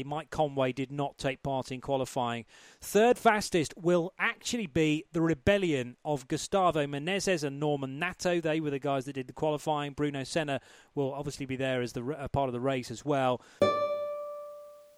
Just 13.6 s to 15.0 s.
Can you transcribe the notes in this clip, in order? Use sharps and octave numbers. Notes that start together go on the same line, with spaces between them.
D5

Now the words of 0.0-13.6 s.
Mike Conway did not take part in qualifying. Third fastest will actually be the rebellion of Gustavo Menezes and Norman Nato. They were the guys that did the qualifying. Bruno Senna will obviously be there as the uh, part of the race as well.